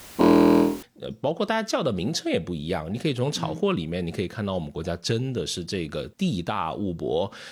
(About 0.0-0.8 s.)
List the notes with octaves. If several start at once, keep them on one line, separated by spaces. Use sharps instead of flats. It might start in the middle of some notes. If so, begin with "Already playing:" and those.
E1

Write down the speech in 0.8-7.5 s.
呃，包括大家叫的名称也不一样。你可以从炒货里面，你可以看到我们国家真的是这个地大物博。